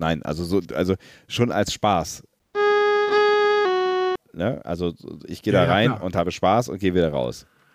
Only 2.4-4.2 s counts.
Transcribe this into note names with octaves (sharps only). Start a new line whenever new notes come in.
G#4
G#4
F#4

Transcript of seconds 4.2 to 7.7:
Ne? Also ich gehe da ja, rein ja, und habe Spaß und gehe wieder raus.